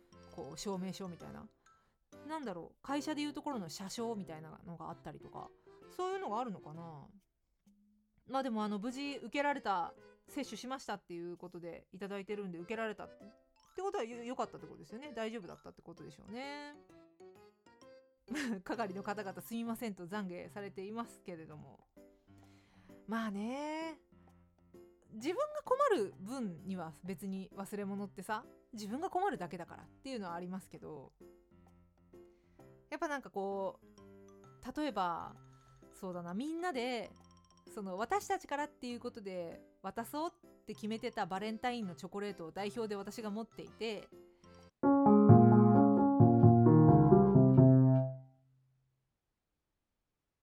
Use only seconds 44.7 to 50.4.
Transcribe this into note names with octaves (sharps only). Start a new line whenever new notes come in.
C#4
G#3
A#2
G#3
C#4
C#4
A#2
A#2
D#3
C#2
G3
C3
C3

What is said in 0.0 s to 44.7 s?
こう証明書みたいな。なんだろう会社でいうところの車掌みたいなのがあったりとかそういうのがあるのかな。まあでもあの無事受けられた接種しましたっていうことで頂いてるんで受けられたってってことは良かったってことですよね。大丈夫だったってことでしょうね。係の方々すみませんと懺悔されていますけれども。まあね自分が困る分には別に忘れ物ってさ自分が困るだけだからっていうのはありますけどやっぱなんかこう例えばそうだなみんなでその私たちからっていうことで渡そうって決めてたバレンタインのチョコレートを代表で私が持っていて